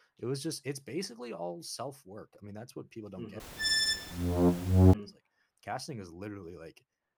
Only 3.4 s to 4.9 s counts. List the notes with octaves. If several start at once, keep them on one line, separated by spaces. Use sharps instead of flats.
A6
F2
F#2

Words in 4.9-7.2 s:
get is like casting is literally like